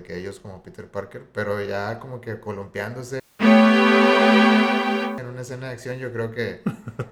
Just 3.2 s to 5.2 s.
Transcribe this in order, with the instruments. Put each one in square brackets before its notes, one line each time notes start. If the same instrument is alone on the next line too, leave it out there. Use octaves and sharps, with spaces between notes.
[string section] A3 B3 G4 C#5 G5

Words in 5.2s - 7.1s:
en una escena de acción, yo creo que,